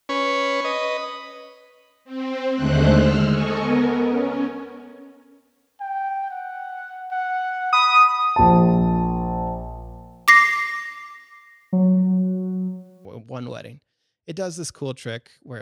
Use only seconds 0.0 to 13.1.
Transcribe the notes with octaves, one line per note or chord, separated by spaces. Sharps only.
C#4 B4 C#5
B4 D#5
C4
D#2 D3 G#3 A3 C5 F#6
E6 F6
A4 D#5 G#5 C#6
B3 A#4
C#4
G5
F#5
F#5
B5 D#6
A#1 A5
D6 A#6 C7
F#3